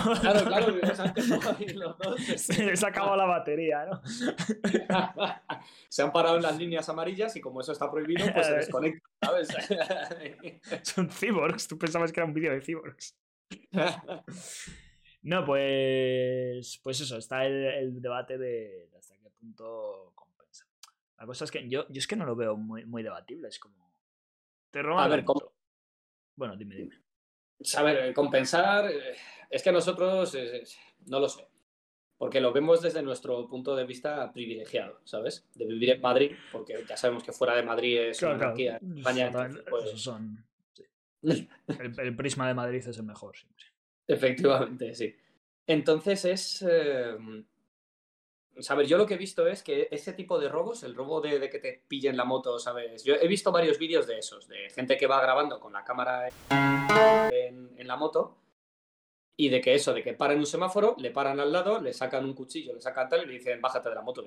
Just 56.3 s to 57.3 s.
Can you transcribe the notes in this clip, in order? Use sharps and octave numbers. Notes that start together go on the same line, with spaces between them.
C#3 C#4
G#3
A3